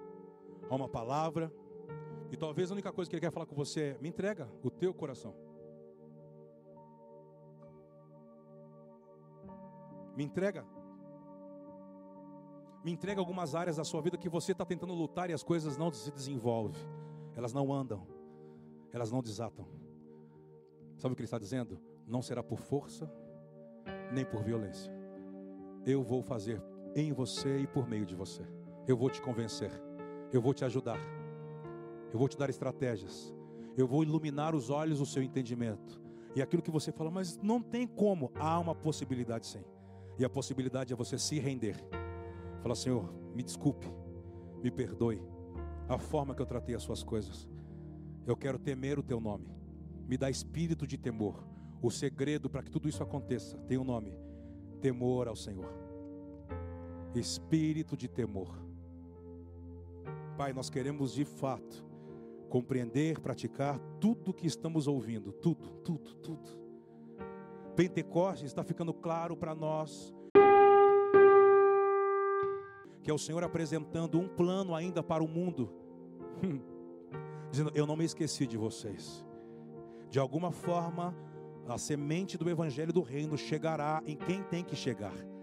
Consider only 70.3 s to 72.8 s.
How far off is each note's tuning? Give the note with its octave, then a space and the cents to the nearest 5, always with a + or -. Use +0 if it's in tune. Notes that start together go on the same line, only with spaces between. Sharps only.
G4 +40
G4 +15